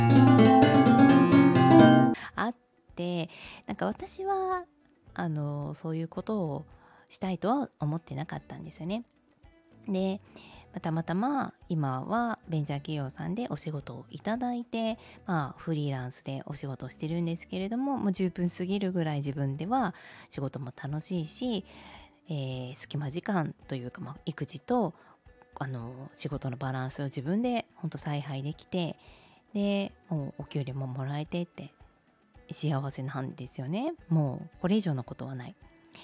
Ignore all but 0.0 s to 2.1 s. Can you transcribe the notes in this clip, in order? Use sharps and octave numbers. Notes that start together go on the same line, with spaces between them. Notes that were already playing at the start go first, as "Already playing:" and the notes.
Already playing: A#2
C#4
C4
D4
A3
C4
C3 D4
C#4
A#3 C4
C#4
F3
C3 C#4
C3
E4
A#3 D#4